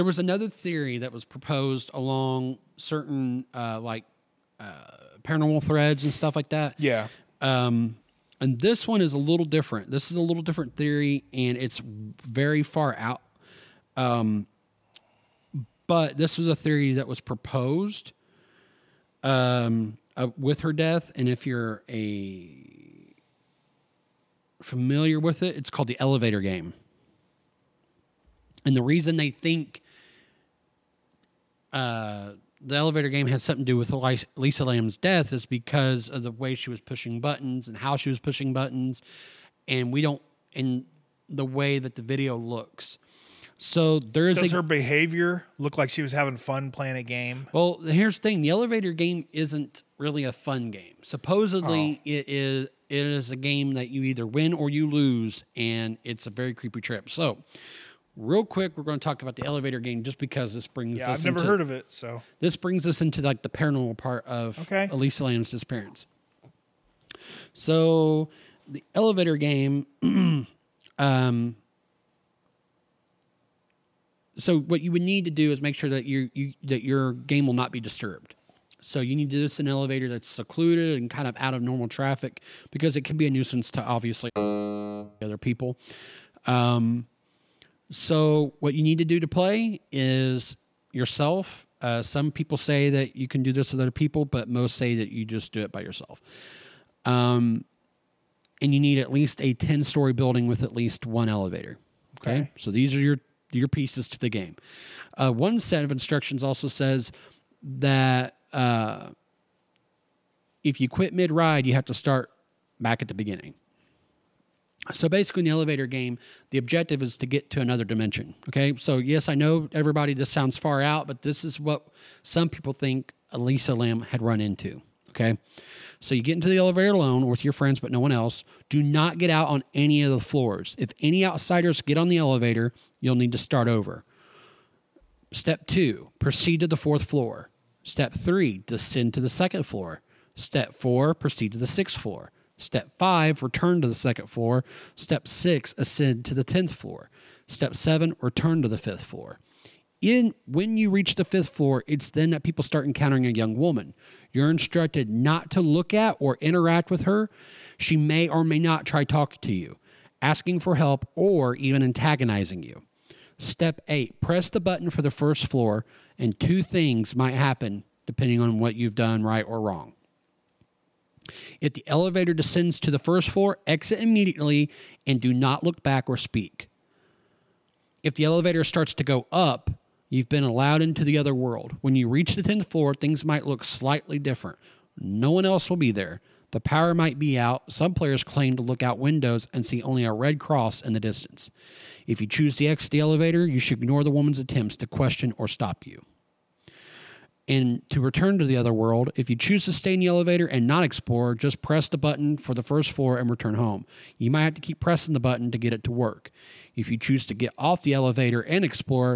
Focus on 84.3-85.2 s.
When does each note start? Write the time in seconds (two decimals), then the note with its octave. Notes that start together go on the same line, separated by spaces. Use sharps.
84.36 G#2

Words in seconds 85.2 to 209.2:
other people. Um, so what you need to do to play is yourself. Uh, some people say that you can do this with other people, but most say that you just do it by yourself. Um, and you need at least a ten-story building with at least one elevator. Okay, Okay. so these are your your pieces to the game. Uh, one set of instructions also says that uh, if you quit mid-ride, you have to start back at the beginning. So basically, in the elevator game, the objective is to get to another dimension. Okay. So, yes, I know everybody, this sounds far out, but this is what some people think Elisa Lam had run into. Okay. So, you get into the elevator alone with your friends, but no one else. Do not get out on any of the floors. If any outsiders get on the elevator, you'll need to start over. Step two, proceed to the fourth floor. Step three, descend to the second floor. Step four, proceed to the sixth floor. Step five, return to the second floor. Step six, ascend to the tenth floor. Step seven, return to the fifth floor. In when you reach the fifth floor, it's then that people start encountering a young woman. You're instructed not to look at or interact with her. She may or may not try talking to you, asking for help, or even antagonizing you. Step eight, press the button for the first floor, and two things might happen depending on what you've done right or wrong. If the elevator descends to the first floor, exit immediately and do not look back or speak. If the elevator starts to go up, you've been allowed into the other world. When you reach the 10th floor, things might look slightly different. No one else will be there. The power might be out. Some players claim to look out windows and see only a red cross in the distance. If you choose to exit the elevator, you should ignore the woman's attempts to question or stop you. And to return to the other world, if you choose to stay in the elevator and not explore, just press the button for the first floor and return home. You might have to keep pressing the button to get it to work. If you choose to get off the elevator and explore,